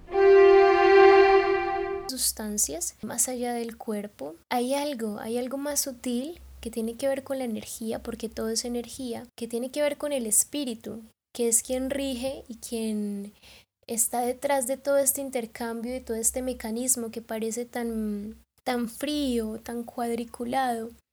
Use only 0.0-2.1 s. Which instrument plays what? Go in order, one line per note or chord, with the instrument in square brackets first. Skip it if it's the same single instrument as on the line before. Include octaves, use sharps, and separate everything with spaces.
[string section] F4 G4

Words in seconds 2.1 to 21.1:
sustancias, más allá del cuerpo, hay algo, hay algo más sutil que tiene que ver con la energía, porque todo es energía, que tiene que ver con el espíritu, que es quien rige y quien está detrás de todo este intercambio y todo este mecanismo que parece tan, tan frío, tan cuadriculado.